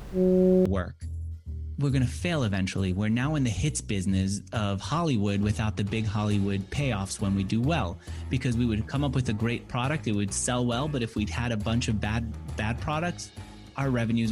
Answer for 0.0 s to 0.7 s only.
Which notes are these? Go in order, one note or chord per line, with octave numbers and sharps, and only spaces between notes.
F#3